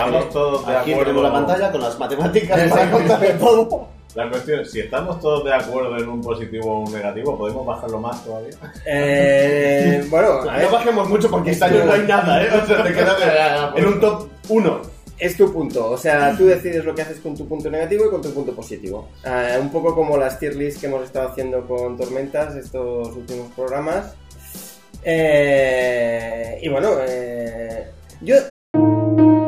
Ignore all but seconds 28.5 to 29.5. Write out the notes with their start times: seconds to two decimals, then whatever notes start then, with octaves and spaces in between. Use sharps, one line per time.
28.74 A2 D#4
29.18 D#4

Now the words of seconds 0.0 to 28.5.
estamos todos de Aquí acuerdo. tenemos la pantalla con las matemáticas para contarle todo. La cuestión es, si estamos todos de acuerdo en un positivo o un negativo, ¿podemos bajarlo más todavía? Eh, bueno, a ver, No bajemos mucho porque este año no hay nada, ¿eh? O sea, te quedas en un top 1. Es tu punto. O sea, tú decides lo que haces con tu punto negativo y con tu punto positivo. Ah, un poco como las tier lists que hemos estado haciendo con Tormentas estos últimos programas. Eh, y bueno, eh, yo